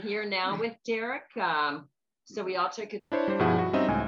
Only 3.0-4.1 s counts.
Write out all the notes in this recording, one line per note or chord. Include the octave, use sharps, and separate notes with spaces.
D4 E4 C5 C#5
G3 D4 C5
G2 B2 F3 E4 G#4 F#5
F#4
G3 C4 C#4 D#4 D#5 E5
C#2 A2 G#5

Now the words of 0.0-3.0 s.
Here Now with Derek. Um, so we all took a